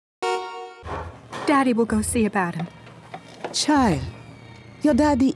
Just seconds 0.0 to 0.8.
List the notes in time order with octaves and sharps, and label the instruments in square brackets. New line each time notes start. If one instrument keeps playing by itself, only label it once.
[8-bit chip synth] F#4 A#4